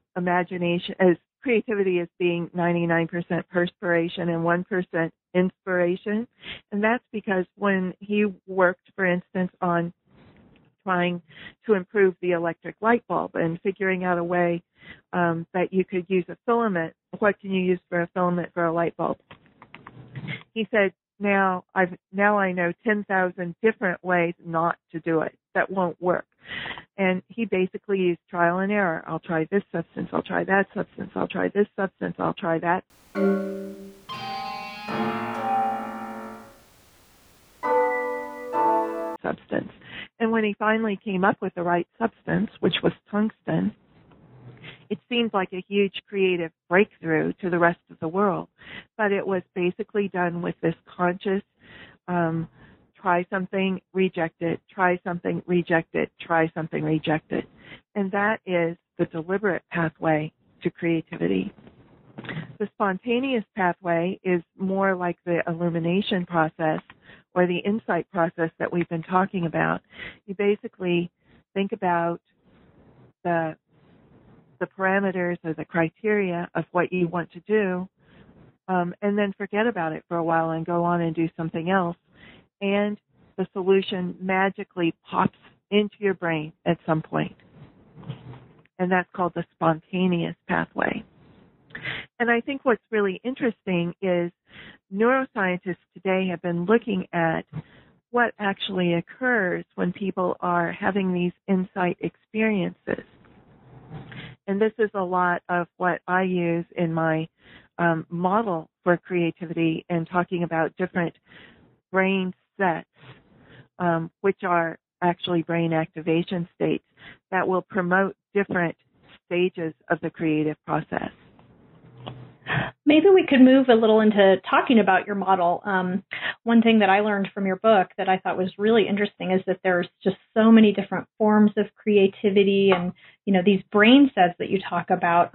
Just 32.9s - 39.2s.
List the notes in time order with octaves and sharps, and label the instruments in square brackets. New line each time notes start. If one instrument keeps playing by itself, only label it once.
[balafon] G3 D#4 G4 C#5 D5
[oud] A#3 G4 [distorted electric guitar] G#5 C6
[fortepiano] A1 A#2 [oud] F#3 A3
[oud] C4 C#4 G4
[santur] B3 D4 B5
A3 D4 E4 A5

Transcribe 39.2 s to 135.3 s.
substance. And when he finally came up with the right substance, which was tungsten, it seemed like a huge creative breakthrough to the rest of the world. But it was basically done with this conscious, um, try something, reject it, try something, reject it, try something, reject it. And that is the deliberate pathway to creativity. The spontaneous pathway is more like the illumination process or the insight process that we've been talking about. You basically think about the the parameters or the criteria of what you want to do, um, and then forget about it for a while and go on and do something else. And the solution magically pops into your brain at some point. And that's called the spontaneous pathway. And I think what's really interesting is neuroscientists today have been looking at what actually occurs when people are having these insight experiences. And this is a lot of what I use in my um, model for creativity and talking about different brain sets, um, which are actually brain activation states that will promote different stages of the creative process. Maybe we could move a little into talking about your model. Um, one thing that I learned from your book that I thought was really interesting is that there's just so many different forms of creativity and you know these brain sets that you talk about.